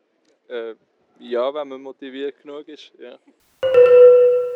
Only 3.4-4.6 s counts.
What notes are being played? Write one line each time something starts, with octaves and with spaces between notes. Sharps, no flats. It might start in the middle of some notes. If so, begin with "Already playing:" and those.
C5
B4
B4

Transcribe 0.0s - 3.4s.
Äh, ja, wenn man motiviert genug ist, ja.